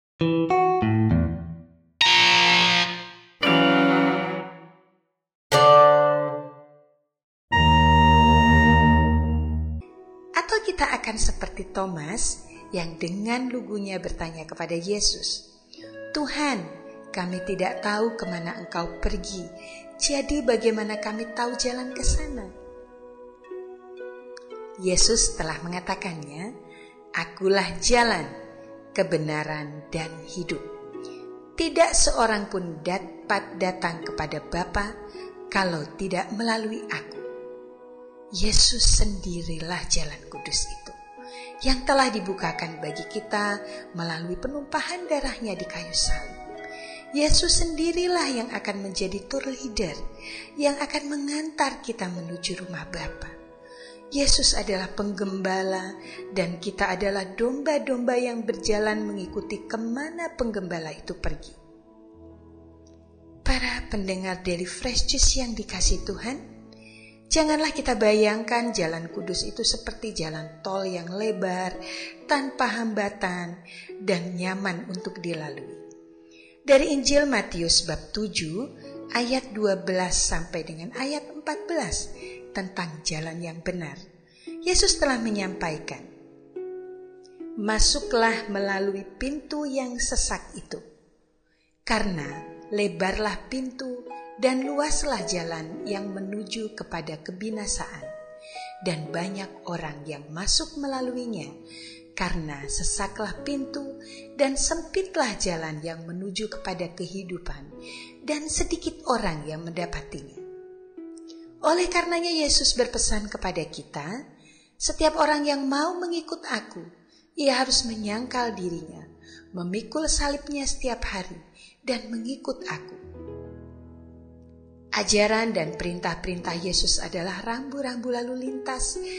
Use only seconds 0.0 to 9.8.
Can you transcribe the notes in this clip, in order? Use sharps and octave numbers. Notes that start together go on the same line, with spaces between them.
E3
F#4
A2
E2
F3 A#5
E3 F#3 C#4 D5 F5
D3 C5 D5
D#2 A#5